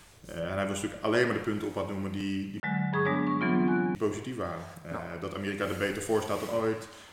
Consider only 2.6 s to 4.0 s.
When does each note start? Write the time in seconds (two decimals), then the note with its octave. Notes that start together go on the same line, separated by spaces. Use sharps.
2.63 D3 F#3 G#3
2.93 G2 G#4 C#6 D#6
3.05 G3 G#3 B3 D4 G#4 C#5
3.27 C#6
3.41 E3 F#3 B3 C4 F4
3.68 G#5 F#6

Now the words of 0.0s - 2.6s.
Eh, en hij was natuurlijk alleen maar de punten op aan het noemen die, die